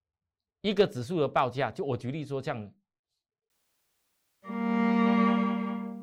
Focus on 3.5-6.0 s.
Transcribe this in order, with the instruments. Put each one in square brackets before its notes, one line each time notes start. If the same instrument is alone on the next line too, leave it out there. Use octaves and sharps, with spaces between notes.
[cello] G3 A#3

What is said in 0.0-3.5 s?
一个指数的报价，就我举例说，像